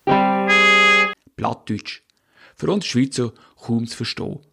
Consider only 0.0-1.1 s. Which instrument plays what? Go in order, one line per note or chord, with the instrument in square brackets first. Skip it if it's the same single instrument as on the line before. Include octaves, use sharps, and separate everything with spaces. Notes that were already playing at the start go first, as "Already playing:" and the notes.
[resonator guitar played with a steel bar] G3 C4 G4
[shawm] G#4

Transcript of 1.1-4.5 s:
Plattdeutsch. Für uns Schweizer kaum zu verstehen.